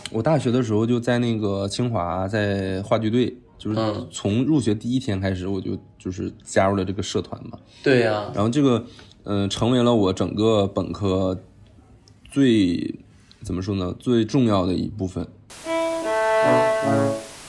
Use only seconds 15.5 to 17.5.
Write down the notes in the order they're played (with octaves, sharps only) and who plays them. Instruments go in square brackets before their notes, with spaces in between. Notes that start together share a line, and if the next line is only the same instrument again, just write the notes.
[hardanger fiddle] E4
A3
[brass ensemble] B2 D3
A2 C#3